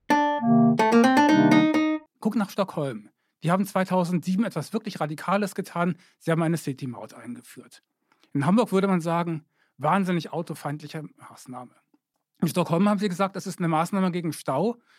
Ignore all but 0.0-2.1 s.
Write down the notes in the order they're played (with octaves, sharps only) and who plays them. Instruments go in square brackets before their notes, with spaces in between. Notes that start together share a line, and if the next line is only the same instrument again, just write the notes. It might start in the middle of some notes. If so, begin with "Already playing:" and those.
[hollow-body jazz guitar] D4
[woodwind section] C3 D#3 A#3
[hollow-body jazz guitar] A3
A#3
C4
D4
[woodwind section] C3 D#3 G3 A#3 D4 [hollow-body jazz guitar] D#4
[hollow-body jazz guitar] D#4
D#4